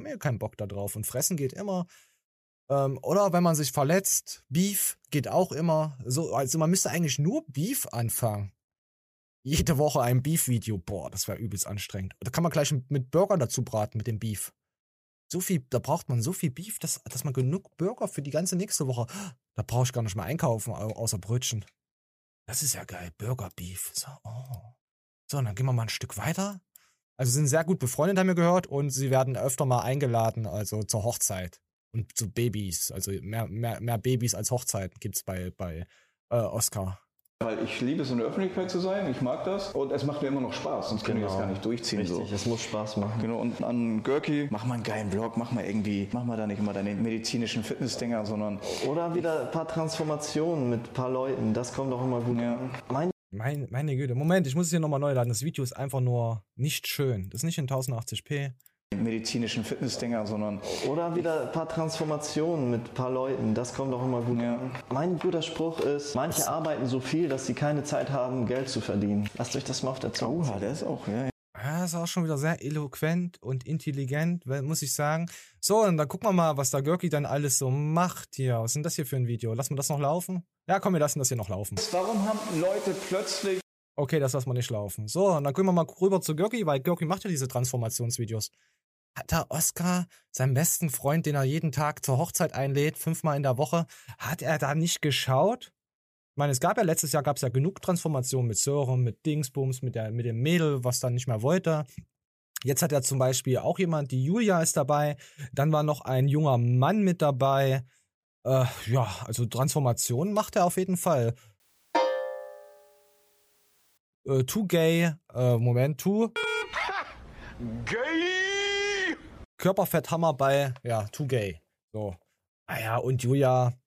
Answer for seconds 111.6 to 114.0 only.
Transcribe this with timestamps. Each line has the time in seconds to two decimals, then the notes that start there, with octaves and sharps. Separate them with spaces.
111.95 G#4 C5 D5 F5 A#5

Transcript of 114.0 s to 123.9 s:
Äh, too gay, äh, Moment, too. Gay! Körperfetthammer bei, ja, too gay. So. Ah ja, und Julia.